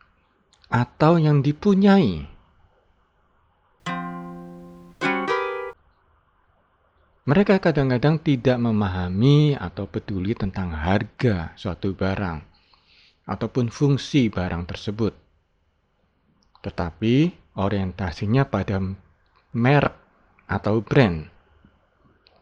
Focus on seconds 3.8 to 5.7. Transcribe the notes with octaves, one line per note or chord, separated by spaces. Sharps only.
F3 C4
G3 C#4 F#4 C5
G4 G#4 A#4 B4